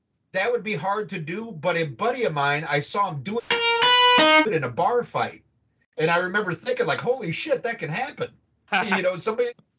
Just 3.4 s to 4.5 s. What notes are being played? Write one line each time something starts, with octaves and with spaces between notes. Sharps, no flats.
A#4
B4
D#4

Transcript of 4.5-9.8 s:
it in a bar fight. And I remember thinking like, holy shit, that can happen. you know, somebody